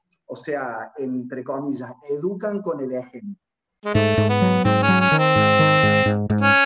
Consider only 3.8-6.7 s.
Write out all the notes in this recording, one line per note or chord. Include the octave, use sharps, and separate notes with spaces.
G#3
G#2 A3
G#2
B3
F#3
G#2 C4
C#4
F#3
C#4
D#3
C4
G#2
D#3
G#2
G#2
G#2
C#4